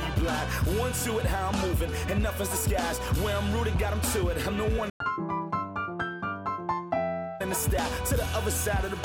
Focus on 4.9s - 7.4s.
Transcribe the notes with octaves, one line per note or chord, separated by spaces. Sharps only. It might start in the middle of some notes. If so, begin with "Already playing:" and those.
F6
C6 E6
E3 G3
B5 D6
G2 C6 E6
D6 F6
F3
E6 G6
G2 D6 F6
C6 E6
F3
A5 C6
F2 E5 G5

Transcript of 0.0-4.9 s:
you blind. One to it, how I'm moving, and nothing's disguised. Where I'm rooted, got them to it. I'm the one